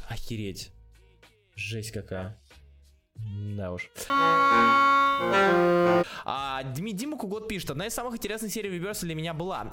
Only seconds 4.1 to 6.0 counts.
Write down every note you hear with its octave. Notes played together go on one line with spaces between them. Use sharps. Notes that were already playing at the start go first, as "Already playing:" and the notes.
Already playing: C#4
E3
A#2
A#2 F3
G3
F3
A2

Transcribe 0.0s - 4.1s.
Охереть. Жесть какая. Да уж.